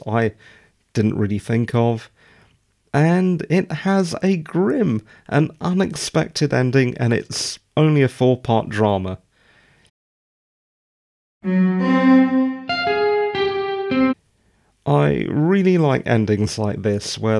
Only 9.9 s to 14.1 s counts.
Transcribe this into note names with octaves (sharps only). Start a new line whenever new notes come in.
F#3
C4
F5
G#4
G4
C4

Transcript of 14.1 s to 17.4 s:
I really like endings like this where